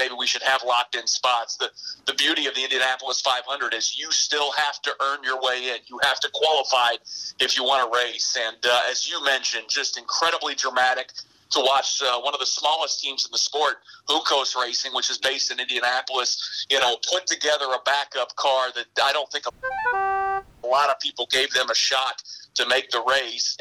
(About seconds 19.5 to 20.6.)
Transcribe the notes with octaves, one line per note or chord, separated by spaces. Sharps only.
C5
G5
A5
B4
G4